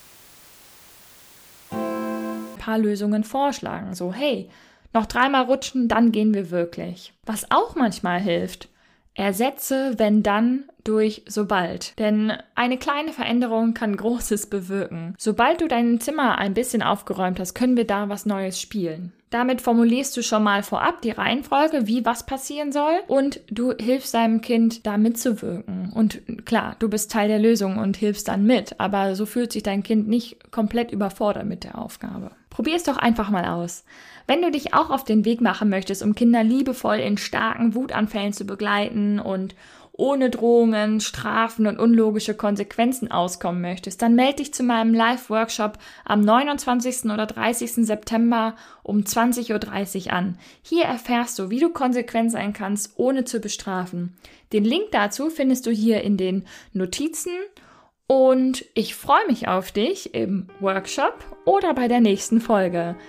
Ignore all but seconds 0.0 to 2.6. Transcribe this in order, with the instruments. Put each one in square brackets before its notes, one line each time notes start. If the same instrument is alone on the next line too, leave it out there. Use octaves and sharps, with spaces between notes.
[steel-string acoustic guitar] A3 F#4 G5 [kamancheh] E4 C5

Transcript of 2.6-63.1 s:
paar Lösungen vorschlagen. So, hey, noch dreimal rutschen, dann gehen wir wirklich. Was auch manchmal hilft, Ersetze wenn dann durch sobald. Denn eine kleine Veränderung kann Großes bewirken. Sobald du dein Zimmer ein bisschen aufgeräumt hast, können wir da was Neues spielen. Damit formulierst du schon mal vorab die Reihenfolge, wie was passieren soll und du hilfst deinem Kind da mitzuwirken. Und klar, du bist Teil der Lösung und hilfst dann mit, aber so fühlt sich dein Kind nicht komplett überfordert mit der Aufgabe. Probier es doch einfach mal aus. Wenn du dich auch auf den Weg machen möchtest, um Kinder liebevoll in starken Wutanfällen zu begleiten und ohne Drohungen, Strafen und unlogische Konsequenzen auskommen möchtest, dann melde dich zu meinem Live-Workshop am 29. oder 30. September um 20.30 Uhr an. Hier erfährst du, wie du konsequent sein kannst, ohne zu bestrafen. Den Link dazu findest du hier in den Notizen und ich freue mich auf dich im Workshop oder bei der nächsten Folge.